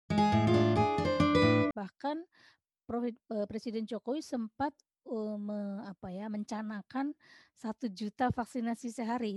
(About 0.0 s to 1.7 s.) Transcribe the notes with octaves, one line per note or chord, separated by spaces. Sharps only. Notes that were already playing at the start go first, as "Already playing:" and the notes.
G#3
G#4
A2
F4
D4
D4 G#4
D4
C5
D4
B4
A2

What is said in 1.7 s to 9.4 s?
Bahkan Presiden Jokowi sempat me, apa ya mencanangkan satu juta vaksinasi sehari.